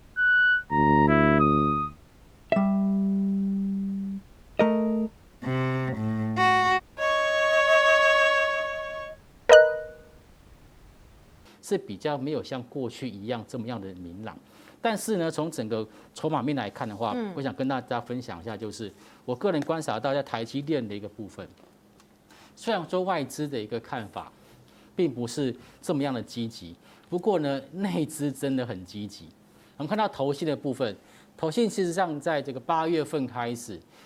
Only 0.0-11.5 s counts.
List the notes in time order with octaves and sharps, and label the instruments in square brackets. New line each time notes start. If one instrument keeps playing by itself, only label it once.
[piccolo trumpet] F#6
[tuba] D2 [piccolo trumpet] A#5
[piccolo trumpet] E4
D#6
[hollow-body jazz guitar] G3 E5
A3 A#4 D#5
[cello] C3
A2
F#4
[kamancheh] C#5 C#6 [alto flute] D#5
[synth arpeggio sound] A#4 B4 D#5 F#6